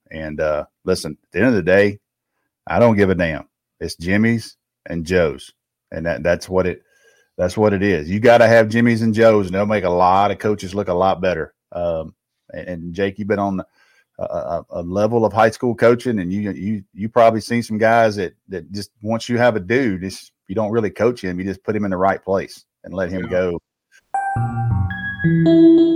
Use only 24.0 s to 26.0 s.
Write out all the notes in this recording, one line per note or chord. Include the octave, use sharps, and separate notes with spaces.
G5
A#2
F#2
G#6
E3
E4
E4